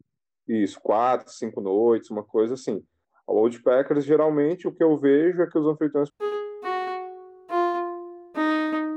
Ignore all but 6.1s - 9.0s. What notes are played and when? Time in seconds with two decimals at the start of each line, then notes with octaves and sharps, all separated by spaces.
6.21 G#4
6.64 F#4
7.50 F4
8.36 D#4